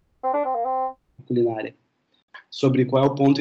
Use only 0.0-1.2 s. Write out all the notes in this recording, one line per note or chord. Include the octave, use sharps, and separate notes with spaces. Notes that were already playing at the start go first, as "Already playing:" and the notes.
C4
D4
C4
A#3
C4